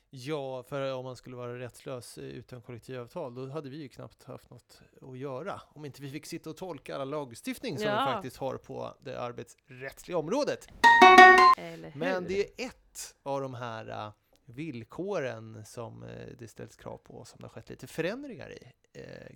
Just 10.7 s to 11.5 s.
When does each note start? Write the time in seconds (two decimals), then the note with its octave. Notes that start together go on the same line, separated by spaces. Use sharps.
10.84 A#5
11.02 F#4
11.18 F#4
11.38 C6